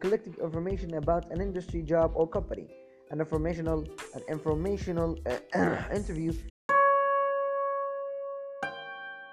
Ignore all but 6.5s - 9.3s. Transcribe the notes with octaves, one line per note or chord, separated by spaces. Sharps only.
C#5
G5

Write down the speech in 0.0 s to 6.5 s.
collecting information about an industry job or company an informational an informational uh, interview